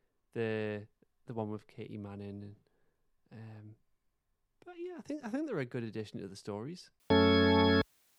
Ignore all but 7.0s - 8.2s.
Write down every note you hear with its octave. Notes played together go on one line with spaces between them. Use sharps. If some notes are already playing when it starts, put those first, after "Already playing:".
F#2 A3 C#4 A4 G#6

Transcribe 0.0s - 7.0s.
the the one with Katy Manning. And, um, but yeah, I think I think they're a good addition to the stories.